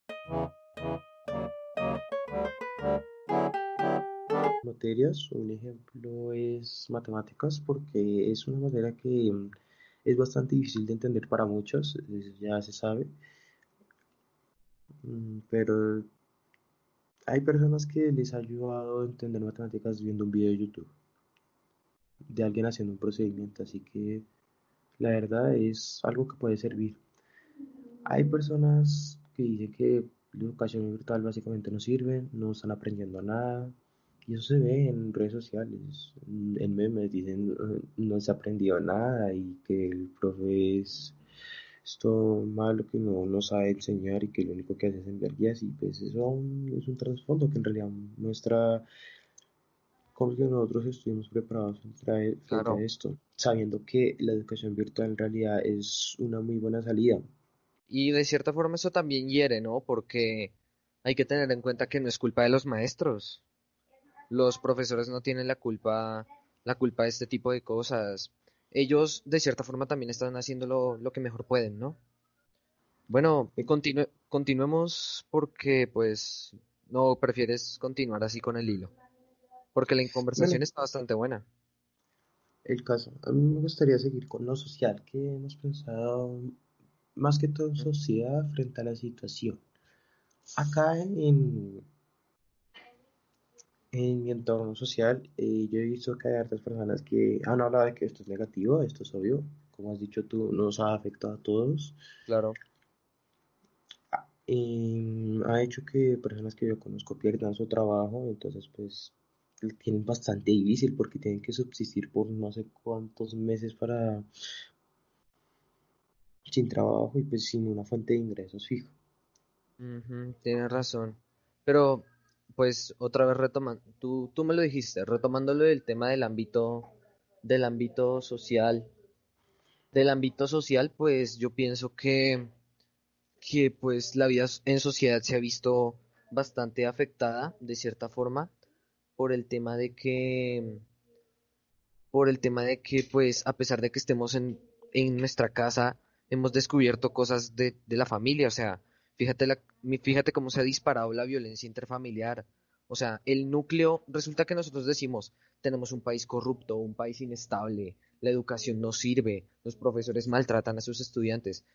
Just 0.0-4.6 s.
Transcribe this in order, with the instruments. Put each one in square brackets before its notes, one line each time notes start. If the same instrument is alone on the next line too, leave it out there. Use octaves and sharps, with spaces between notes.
[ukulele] D#5
[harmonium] E2 C#3 E3
[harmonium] E2 C#3 E3 [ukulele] D#5
[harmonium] D#2 C#3 F#3 A#3 [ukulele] D5
[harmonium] D#2 C#3 F#3 A#3 [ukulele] D#5
[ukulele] D#5
C#5
[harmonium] D2 D3 G3 [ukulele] B4
[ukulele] C5
B4
[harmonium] D2 D3 G3 [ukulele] A#4
[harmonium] D3 F#3 B3 E4 [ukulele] G#4
[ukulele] G4
[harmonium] D3 F#3 B3 E4 [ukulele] G4
[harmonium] D#3 G3 B3 D4 G4 [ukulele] A4
[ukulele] G#4